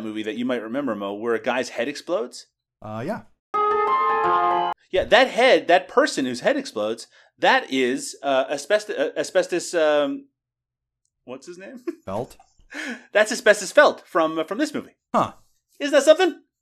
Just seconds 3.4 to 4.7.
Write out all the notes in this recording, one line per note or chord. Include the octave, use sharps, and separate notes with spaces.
G#4
A4
C6
G#5
F3
B5